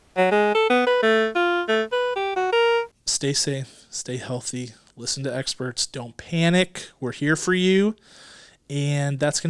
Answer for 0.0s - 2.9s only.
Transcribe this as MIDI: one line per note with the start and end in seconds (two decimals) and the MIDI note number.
0.17 0.28 54
0.31 0.50 56
0.54 0.67 69
0.70 0.82 59
0.87 0.99 71
1.02 1.27 57
1.35 1.62 65
1.68 1.82 57
1.92 2.16 71
2.16 2.34 67
2.36 2.49 66
2.52 2.80 70